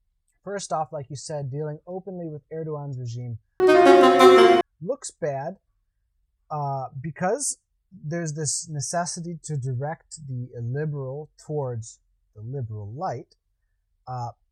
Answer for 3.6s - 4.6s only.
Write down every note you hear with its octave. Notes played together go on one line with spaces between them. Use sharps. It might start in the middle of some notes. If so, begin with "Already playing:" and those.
Already playing: F#4
D#4
F4
C#4 F#4
C4
C4 F#4
A#3 F4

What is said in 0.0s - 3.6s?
First off, like you said, dealing openly with Erdogan's regime